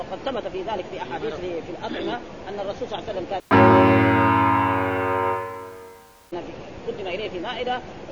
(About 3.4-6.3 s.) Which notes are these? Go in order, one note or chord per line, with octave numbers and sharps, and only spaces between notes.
F#2 A2